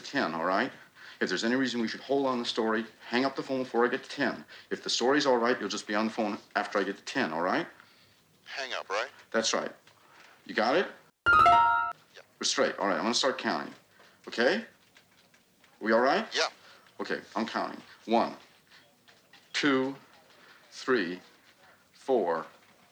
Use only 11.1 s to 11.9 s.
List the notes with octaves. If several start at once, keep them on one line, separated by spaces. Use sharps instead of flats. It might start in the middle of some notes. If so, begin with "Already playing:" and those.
F6
D#6
E6
F5
A#5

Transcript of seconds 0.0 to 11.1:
ten, all right? If there's any reason we should hold on the story, hang up the phone before I get to ten. If the story's all right, you'll just be on the phone after I get to ten, all right? Hang up, right? That's right. You got it?